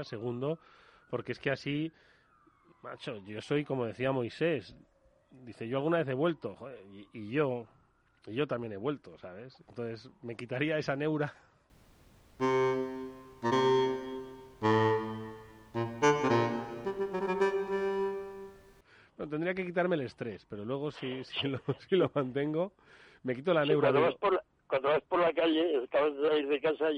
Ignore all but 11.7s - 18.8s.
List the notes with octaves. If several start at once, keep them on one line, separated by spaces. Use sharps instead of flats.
C3
A#2
C3
A2
A#2
D3
C3
A#2
G3
G3
F#3
G3
F#3
G3
G3